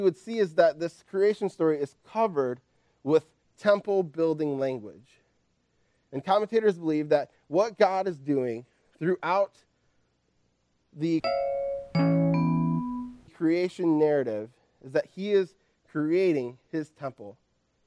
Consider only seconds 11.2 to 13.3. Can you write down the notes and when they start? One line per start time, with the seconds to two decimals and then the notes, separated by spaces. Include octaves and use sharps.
11.24 C#5 E5 F5
11.95 E3 C#4 C#5
12.34 B3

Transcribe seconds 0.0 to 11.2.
would see is that this creation story is covered with temple building language. And commentators believe that what God is doing throughout the